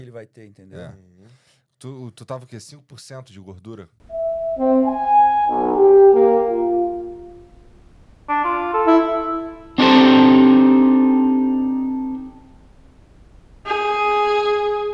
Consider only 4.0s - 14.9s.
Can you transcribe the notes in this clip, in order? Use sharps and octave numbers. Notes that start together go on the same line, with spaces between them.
E5
C4
G#5
B1
G4
A#3
F4
D4
F4
A4
E4
C4 D4 D#4 G4 A4 C5
G#4